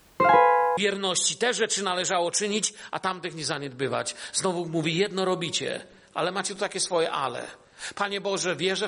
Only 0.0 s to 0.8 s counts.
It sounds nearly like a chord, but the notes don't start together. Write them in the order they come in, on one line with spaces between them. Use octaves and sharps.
C5 F5 G#5 B4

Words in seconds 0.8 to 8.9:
wierności. Te rzeczy należało czynić, a tamtych nie zaniedbywać. Znowu mówi, jedno robicie, ale macie tu takie swoje ale. Panie Boże, wierzę